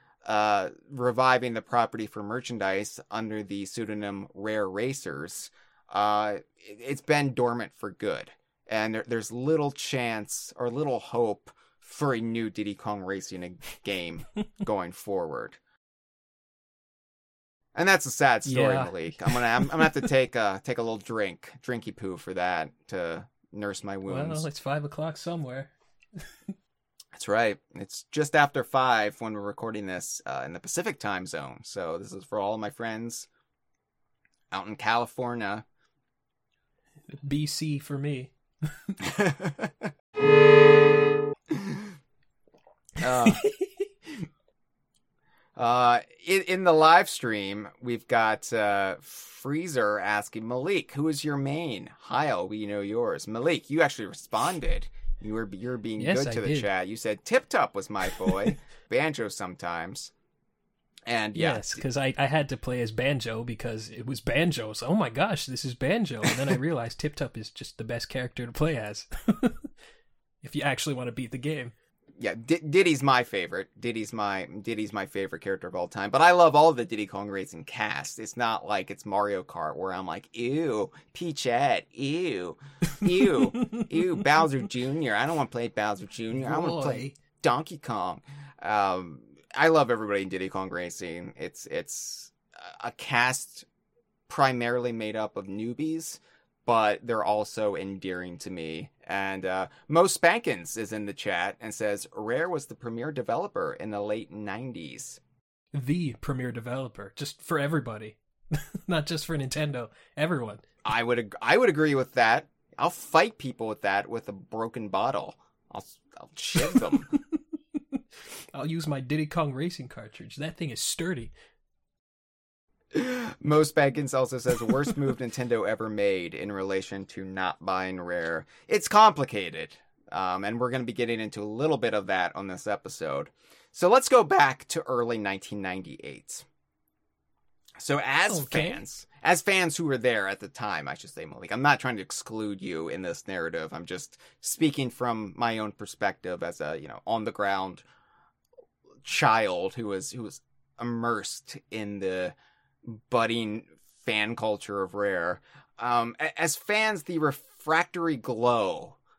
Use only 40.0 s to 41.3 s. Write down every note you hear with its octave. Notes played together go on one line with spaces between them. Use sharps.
D3 B3 G#4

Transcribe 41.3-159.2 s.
Uh, uh, in, in the live stream, we've got uh, Freezer asking Malik, "Who is your main?" Hyle, we know yours. Malik, you actually responded. You were you're being Yes, good I to the did. chat. You said Tiptup was my boy. Banjo sometimes. And yeah, Yes, because I, I had to play as Banjo because it was Banjo. So, oh my gosh, this is Banjo. And then I realized Tiptup is just the best character to play as. if you actually want to beat the game. Yeah, D- Diddy's my favorite. Diddy's my Diddy's my favorite character of all time. But I love all of the Diddy Kong Racing cast. It's not like it's Mario Kart where I'm like, ew, Peachette, ew, ew, ew, Bowser Jr. I don't want to play Bowser Jr. I want to play Donkey Kong. Um, I love everybody in Diddy Kong Racing. It's it's a cast primarily made up of newbies, but they're also endearing to me And uh, Mo Spankins is in the chat and says Rare was the premier developer in the late 90s. The premier developer, just for everybody, not just for Nintendo, everyone. I would ag- I would agree with that. I'll fight people with that with a broken bottle. I'll I'll chip them. I'll use my Diddy Kong Racing cartridge. That thing is sturdy. Mo Spankins also says worst move Nintendo ever made in relation to not buying Rare. It's complicated, um, and we're going to be getting into a little bit of that on this episode. So let's go back to early 1998. So as Okay. fans, as fans who were there at the time, I should say, Malik, I'm not trying to exclude you in this narrative. I'm just speaking from my own perspective as a you know on the ground child who was who was immersed in the budding fan culture of Rare. Um, as fans, the refractory glow